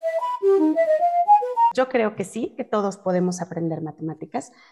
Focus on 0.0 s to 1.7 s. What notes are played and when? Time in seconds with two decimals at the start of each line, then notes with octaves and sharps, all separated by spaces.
0.02 E5
0.20 B5
0.42 G4
0.59 D#4
0.75 E5
0.87 D#5
1.00 F5
1.27 G#5
1.42 B4
1.55 A#5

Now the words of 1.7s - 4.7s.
Yo creo que sí, que todos podemos aprender matemáticas,